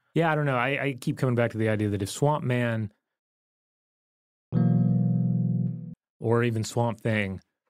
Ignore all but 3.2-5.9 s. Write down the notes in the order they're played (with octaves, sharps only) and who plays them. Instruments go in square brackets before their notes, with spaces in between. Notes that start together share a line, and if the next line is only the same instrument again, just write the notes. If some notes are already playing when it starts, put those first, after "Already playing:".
[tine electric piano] B2 E3 F#3 A#3